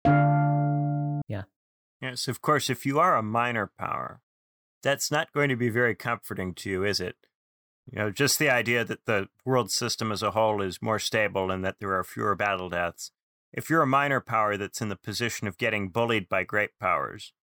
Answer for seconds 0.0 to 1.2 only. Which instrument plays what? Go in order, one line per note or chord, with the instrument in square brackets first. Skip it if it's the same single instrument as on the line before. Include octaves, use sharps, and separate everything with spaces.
[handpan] D3 D4 F5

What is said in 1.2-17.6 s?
Yeah. Yes, of course, if you are a minor power, that's not going to be very comforting to you, is it? You know, just the idea that the world system as a whole is more stable and that there are fewer battle deaths. If you're a minor power that's in the position of getting bullied by great powers,